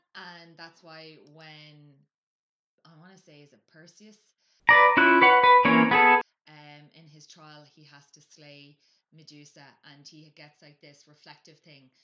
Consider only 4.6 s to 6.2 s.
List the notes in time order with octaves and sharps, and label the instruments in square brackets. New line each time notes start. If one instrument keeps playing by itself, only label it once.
[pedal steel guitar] B4 D5 A#5
C#4 E4 F4 F#6
B4 C#5 F#5
B4
E3 A#3 C4 C#4 C#5
B3 G#4 A4